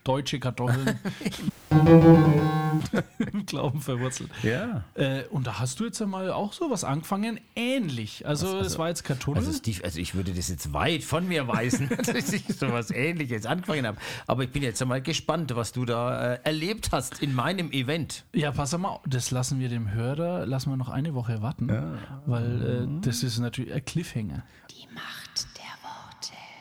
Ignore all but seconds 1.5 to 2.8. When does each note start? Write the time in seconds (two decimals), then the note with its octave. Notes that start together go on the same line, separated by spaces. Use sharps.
1.71 D#3
1.86 E3
2.01 E3
2.14 D#3
2.25 D3
2.38 D#3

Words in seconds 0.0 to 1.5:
Deutsche Kartoffeln